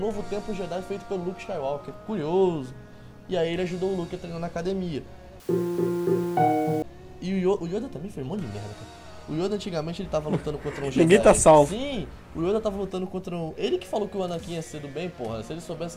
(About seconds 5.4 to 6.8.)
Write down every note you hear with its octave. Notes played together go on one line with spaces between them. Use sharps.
F3
F3
F3
D#3 F#5
D#3